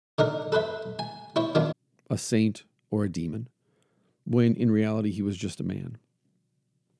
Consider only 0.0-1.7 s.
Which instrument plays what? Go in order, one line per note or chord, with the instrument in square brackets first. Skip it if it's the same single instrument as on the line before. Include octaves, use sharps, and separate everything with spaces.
[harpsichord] D3 D#4 A#4
A4 B4 C5 E5
G#5
E4 C5 C#5
D#3 B3 D4 F4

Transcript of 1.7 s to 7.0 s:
a saint or a demon, when in reality he was just a man.